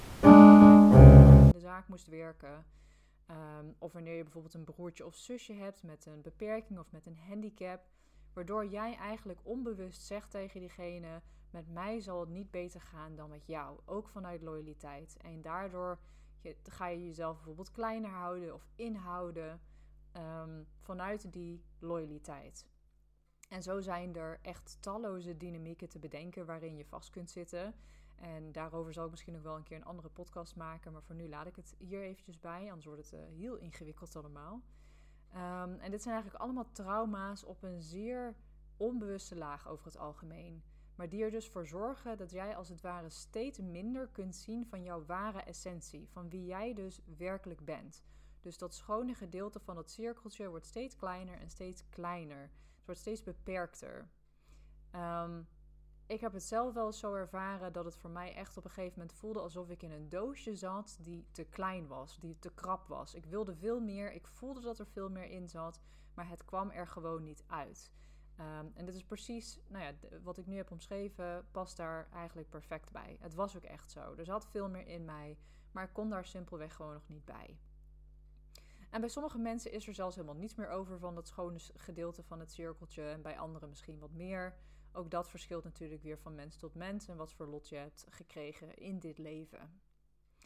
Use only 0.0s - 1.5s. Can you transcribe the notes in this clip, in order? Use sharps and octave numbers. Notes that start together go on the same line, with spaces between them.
G#3 D4
C#2 C3